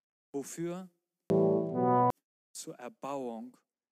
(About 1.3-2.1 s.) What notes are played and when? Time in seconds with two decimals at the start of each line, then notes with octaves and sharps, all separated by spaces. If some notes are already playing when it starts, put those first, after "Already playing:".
Already playing: A2 E3 G3
1.70 B2 F#3 B3